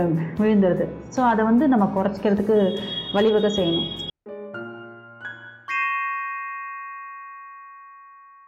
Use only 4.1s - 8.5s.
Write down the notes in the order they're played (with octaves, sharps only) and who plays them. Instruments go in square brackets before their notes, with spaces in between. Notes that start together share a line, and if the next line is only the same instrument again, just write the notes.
[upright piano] G#3 D5
A#2 F6
F#6 G#6
[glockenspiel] C#6 G6 A#6 C7 D#7 E7